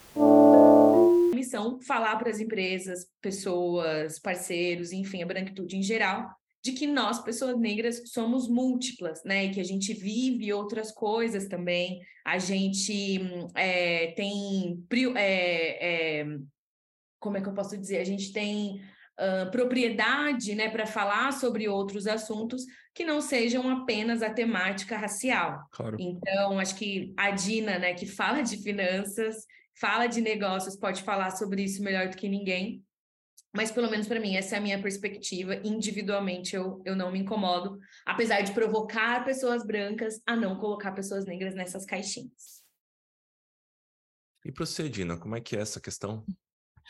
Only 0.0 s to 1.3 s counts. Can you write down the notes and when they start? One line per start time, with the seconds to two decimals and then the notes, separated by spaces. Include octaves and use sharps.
0.18 A2 D4
0.53 C5 D#5
0.94 F4